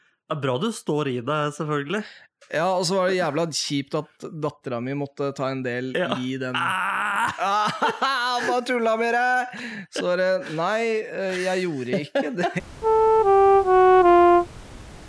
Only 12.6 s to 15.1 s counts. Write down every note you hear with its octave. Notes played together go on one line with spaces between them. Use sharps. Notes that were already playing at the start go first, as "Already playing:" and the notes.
A4
G4
F#4
F4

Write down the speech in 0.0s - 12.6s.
det er bra du står i det, selvfølgelig. Ja, og så var det jævla kjipt at dattera mi måtte ta en del Ja. i den Ah! ah, Bare tulla med deg! Så var det Nei, eh, jeg gjorde ikke det.